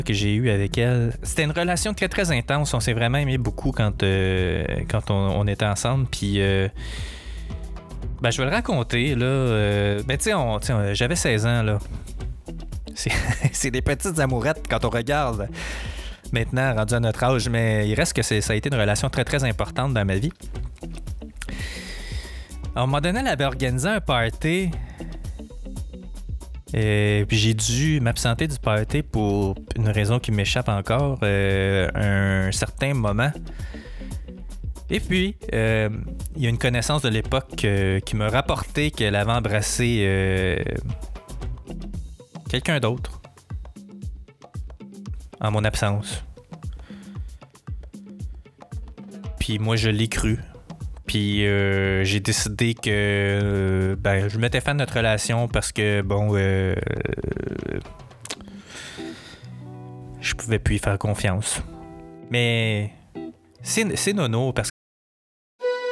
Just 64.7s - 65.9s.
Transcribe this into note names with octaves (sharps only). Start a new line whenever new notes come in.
B4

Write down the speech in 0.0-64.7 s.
que j'ai eue avec elle. C'était une relation très très intense. On s'est vraiment aimé beaucoup quand, euh, quand on, était ensemble. Puis. Euh, ben, je vais le raconter, là. Euh, ben, tu j'avais 16 ans, là. C'est des petites amourettes quand on regarde maintenant, rendu à notre âge, mais il reste que ça a été une relation très très importante dans ma vie. À un moment donné, elle avait organisé un party. Et puis j'ai dû m'absenter du party pour une raison qui m'échappe encore, euh, un certain moment. Et puis, euh, il y a une connaissance de l'époque euh, qui m'a rapporté qu'elle avait embrassé quelqu'un d'autre en mon absence. Puis moi, je l'ai cru. Puis euh, j'ai décidé que euh, ben, je m'étais fin de notre relation parce que, bon, euh, je pouvais plus y faire confiance. Mais c'est nono parce